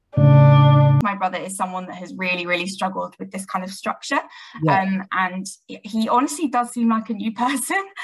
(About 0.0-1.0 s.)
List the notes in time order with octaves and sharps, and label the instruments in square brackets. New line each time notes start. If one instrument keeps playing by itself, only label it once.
[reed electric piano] A2 C#3 [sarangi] D4